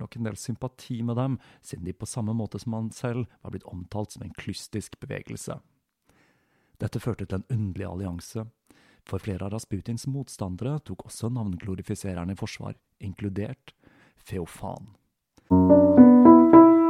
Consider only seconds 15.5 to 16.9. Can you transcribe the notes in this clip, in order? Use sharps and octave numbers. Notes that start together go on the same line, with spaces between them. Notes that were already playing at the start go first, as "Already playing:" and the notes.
Already playing: F#2
D4
B3
E4
E4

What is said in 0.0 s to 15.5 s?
nok en del sympati med dem, siden de på samme måte som han selv var blitt omtalt som en klystisk bevegelse. Dette førte til en underlig allianse, for flere av Rasputins motstandere tok også navnglorifisererne i forsvar, inkludert Feofan.